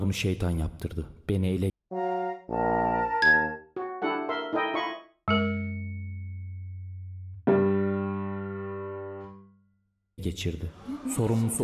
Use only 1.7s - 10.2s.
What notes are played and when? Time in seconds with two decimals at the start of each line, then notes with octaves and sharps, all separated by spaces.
1.92 F#3 F5 A#5
2.49 A#1 A#4 A5
3.22 D#2 G#6
3.76 F#4
4.02 D4 E4 G4 A4 F#5
4.29 A#4 E5 C6
4.53 D#4 E4 A4 D#5 G5
4.74 E4 F4 D#5 B5 C#6
5.28 F#2 G#3 A#4 C#7
7.47 G2 G3